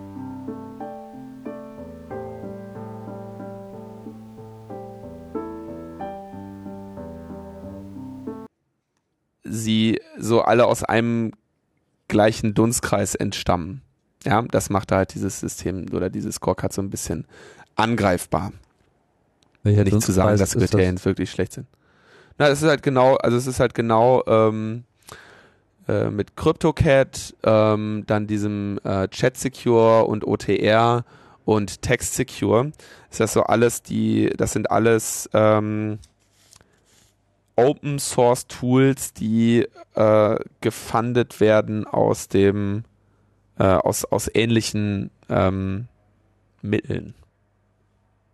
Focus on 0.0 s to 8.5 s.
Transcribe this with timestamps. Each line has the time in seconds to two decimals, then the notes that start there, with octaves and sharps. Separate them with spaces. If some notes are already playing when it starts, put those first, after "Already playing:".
Already playing: G2 G3
0.16 C3
0.48 A3
0.80 A3 D5 G5
1.13 C3
1.45 A3 A4 D5
1.78 E2
2.10 A2 G4 C5
2.43 G3
2.75 A2
3.07 G3
3.40 G3
3.73 A2
4.06 A3
4.38 A2
4.69 G3 G4 C5
5.03 E2
5.34 A3 E4 A4
5.68 E2
5.99 G3 D5 G5
6.33 G2
6.66 G3
6.97 E2
7.30 G3
7.63 G2
7.95 C3
8.27 A3